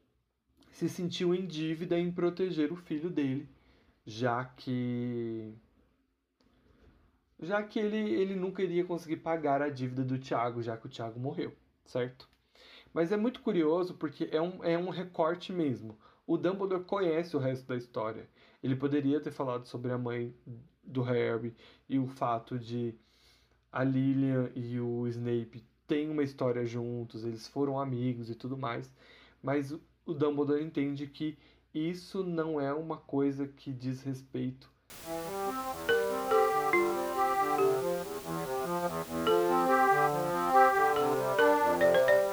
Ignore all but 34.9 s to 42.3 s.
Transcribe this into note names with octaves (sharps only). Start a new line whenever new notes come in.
E3
G3
C4
E2
G3 A#4
C4
G4 A4
D3
G3 F4
C4
G4
D3
C3 G4
F3
E2
E2
C3
F3
E2
E2
F3 A4
C4
G4
D3
F3
C4
G4
D3
C3 A4
G3
D4 A#4
F2
C3 D5
C5
G3
D5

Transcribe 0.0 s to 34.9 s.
se sentiu em dívida em proteger o filho dele, já que já que ele, ele nunca iria conseguir pagar a dívida do Tiago, já que o Tiago morreu, certo? Mas é muito curioso porque é um, é um recorte mesmo. O Dumbledore conhece o resto da história. Ele poderia ter falado sobre a mãe do Harry e o fato de a Lilian e o Snape têm uma história juntos, eles foram amigos e tudo mais. Mas o Dumbledore entende que isso não é uma coisa que diz respeito